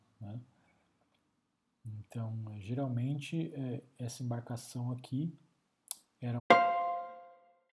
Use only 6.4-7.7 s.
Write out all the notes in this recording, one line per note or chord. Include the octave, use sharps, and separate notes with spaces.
C5 F5 C6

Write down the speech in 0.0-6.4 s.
Né? Então, geralmente, é, essa embarcação aqui era